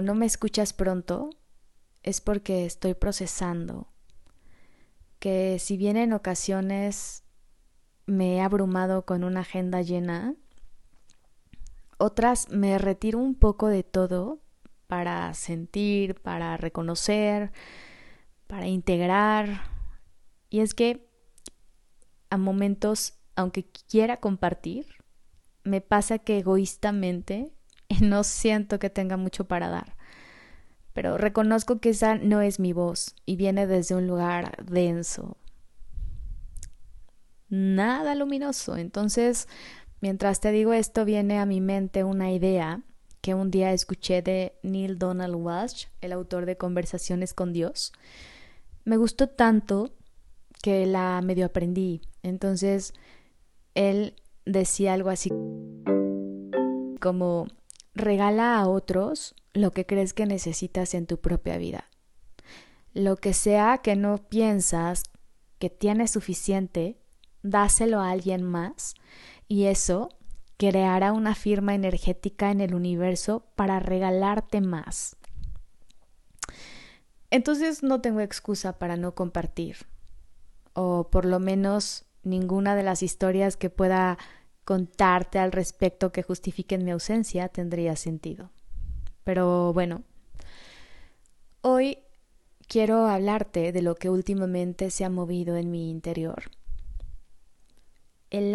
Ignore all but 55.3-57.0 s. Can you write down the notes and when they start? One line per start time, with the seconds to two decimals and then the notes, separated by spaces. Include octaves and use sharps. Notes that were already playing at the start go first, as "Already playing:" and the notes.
Already playing: D3 A3 E4 A4 C5
55.86 G3 D4 G4 B4 D5
56.53 C4 G4 C5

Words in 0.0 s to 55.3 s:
no me escuchas pronto es porque estoy procesando. Que si bien en ocasiones me he abrumado con una agenda llena, otras me retiro un poco de todo para sentir, para reconocer, para integrar. Y es que a momentos, aunque quiera compartir, me pasa que egoístamente no siento que tenga mucho para dar. Pero reconozco que esa no es mi voz y viene desde un lugar denso, nada luminoso. Entonces, mientras te digo esto, viene a mi mente una idea que un día escuché de Neil Donald Walsh, el autor de Conversaciones con Dios. Me gustó tanto que la medio aprendí. Entonces, él decía algo así